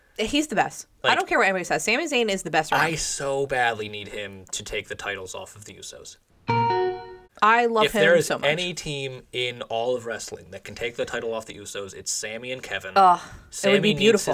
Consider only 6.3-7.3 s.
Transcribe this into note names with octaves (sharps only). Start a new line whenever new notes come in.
A#2 A#4
F#4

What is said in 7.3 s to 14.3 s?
I love if him there is so much. any team in all of wrestling that can take the title off the Usos, it's Sami and Kevin. Ugh, it Sami would be beautiful.